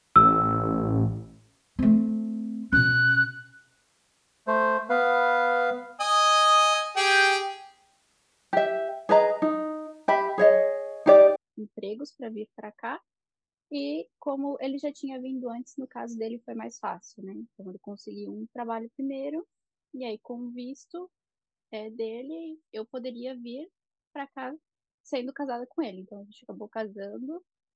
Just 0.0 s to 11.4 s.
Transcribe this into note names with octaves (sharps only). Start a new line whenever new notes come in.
A1 E6
A3 C4
B2 C#4 F#6
A3 C5
B3 B4 F5
D#5 G#5 D#6
G4 G#4 G5
G4 E5
G#4 B4 D#5 A#5
D#4
G4 E5 B5
G#4 C#5 D#5
D#4 G4 D5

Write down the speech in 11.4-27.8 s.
empregos para vir para cá. E como ele já tinha vindo antes, no caso dele foi mais fácil, né? Então, ele conseguiu um trabalho primeiro, e aí, com o visto é, dele, eu poderia vir para cá sendo casada com ele. Então, a gente acabou casando